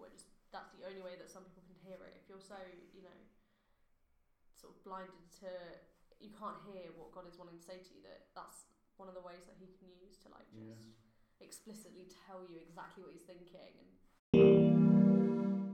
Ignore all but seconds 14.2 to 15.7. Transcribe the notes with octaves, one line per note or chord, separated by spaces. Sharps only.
E3 G3 A#3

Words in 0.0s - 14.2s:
It just that's the only way that some people can hear it. If you're so, you know, sort of blinded to you can't hear what God is wanting to say to you, that that's one of the ways that he can use to like Yeah. just explicitly tell you exactly what he's thinking and